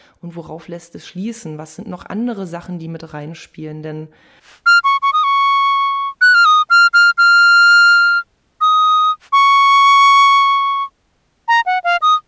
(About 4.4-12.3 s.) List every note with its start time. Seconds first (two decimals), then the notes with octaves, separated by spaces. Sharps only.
4.66 F6
4.84 C#6
5.02 C#6
5.13 D#6
5.24 C#6
6.21 F#6
6.34 F6
6.45 D#6
6.70 F6
6.94 F6
7.18 F6
8.61 D#6
9.33 C#6
11.48 A#5
11.66 F#5
11.84 F5
12.02 D#6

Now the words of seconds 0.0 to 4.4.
und worauf lässt es schließen? Was sind noch andere Sachen, die mit reinspielen? Denn